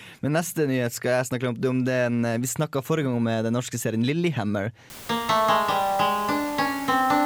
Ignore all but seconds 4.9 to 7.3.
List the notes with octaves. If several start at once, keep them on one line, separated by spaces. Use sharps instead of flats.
A#3
A3
G#3
G3
G#3
D4
C#4
C4
D4